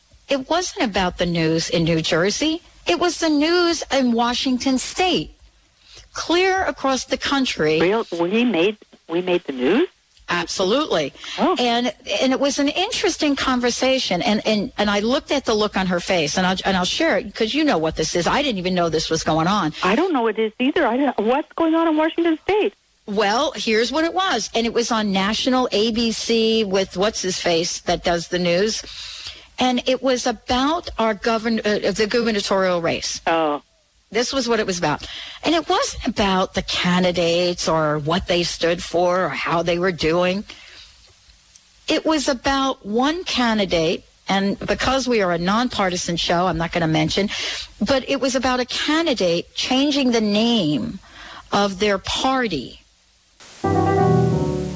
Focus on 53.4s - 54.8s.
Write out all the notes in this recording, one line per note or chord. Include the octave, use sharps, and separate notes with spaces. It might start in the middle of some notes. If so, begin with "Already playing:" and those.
G2 E3 G3 G4
F#4
G4
E2 B2 G3 F#4
D2 D3 F#3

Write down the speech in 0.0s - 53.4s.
It wasn't about the news in New Jersey. It was the news in Washington state. Clear across the country. Real, we made, we made the news? Absolutely. Oh. And and it was an interesting conversation and, and and I looked at the look on her face and I'll and I'll share it because you know what this is. I didn't even know this was going on. I don't know what it is either. I don't, what's going on in Washington state? Well, here's what it was. And it was on national ABC with what's his face that does the news. And it was about our govern uh, the gubernatorial race. Oh. This was what it was about. And it wasn't about the candidates or what they stood for or how they were doing. It was about one candidate and because we are a nonpartisan show, I'm not going to mention, but it was about a candidate changing the name of their party.